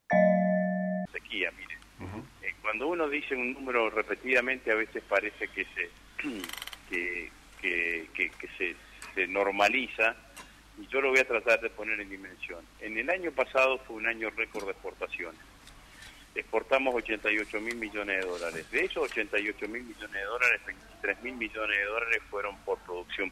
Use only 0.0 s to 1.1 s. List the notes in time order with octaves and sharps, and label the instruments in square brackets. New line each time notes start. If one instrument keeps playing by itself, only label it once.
[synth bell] F#3 D#5 F5 A6